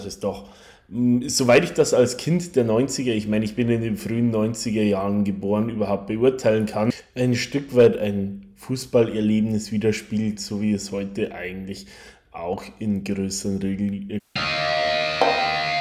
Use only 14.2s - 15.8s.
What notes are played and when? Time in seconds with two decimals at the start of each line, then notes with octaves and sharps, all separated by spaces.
14.37 D#5 F5
15.21 G5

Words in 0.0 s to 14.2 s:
es doch, hm, soweit ich das als Kind der 90er, ich meine, ich bin in den frühen 90er Jahren geboren, überhaupt beurteilen kann, ein Stück weit ein Fußballerlebnis widerspiegelt, so wie es heute eigentlich auch in größeren,